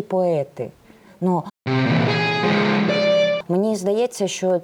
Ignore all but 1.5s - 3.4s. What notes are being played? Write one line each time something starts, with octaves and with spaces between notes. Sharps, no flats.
C3
A#2 E3
G#4
F3 G#3
D5